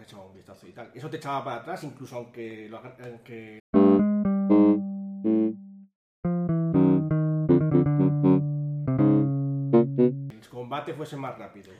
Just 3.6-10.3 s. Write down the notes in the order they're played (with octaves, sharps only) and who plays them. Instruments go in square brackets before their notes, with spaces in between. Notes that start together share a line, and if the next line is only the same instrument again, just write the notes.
[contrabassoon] G2 [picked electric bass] A3
[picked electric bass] G#3
G3
[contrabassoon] G#2
A2
[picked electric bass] F3
E3
[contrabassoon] F#2 [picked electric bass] D#3
[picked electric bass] D#3
[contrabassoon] F2 [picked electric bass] D3
[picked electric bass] D#3
[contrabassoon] F2 [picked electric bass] D3
[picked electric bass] D3
[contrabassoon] F#2
F#2
[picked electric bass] C3
[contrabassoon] G#2 [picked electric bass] C#3
[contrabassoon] A#2
B2